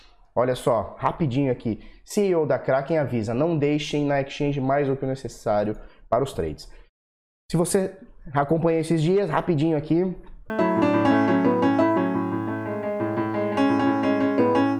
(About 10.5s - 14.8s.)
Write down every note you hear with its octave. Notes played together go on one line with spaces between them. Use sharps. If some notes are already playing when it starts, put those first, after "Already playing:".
Already playing: A3
F#3 E4
A2
D4
A2
C#4
A3
F#3 C#4
A2 B3
A2 C#4
A3 E4
F#3 C#4
A2
A2
A3
G#3
G#3
A2
A2
G#3
G#3
C#4
A2
C#4
A2
G#3 C#4
G#3 C#4
A2 B3
A2 C#4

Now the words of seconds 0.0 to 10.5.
Olha só, rapidinho aqui. CEO da Kraken avisa: não deixem na exchange mais do que o necessário para os trades. Se você acompanha esses dias, rapidinho aqui,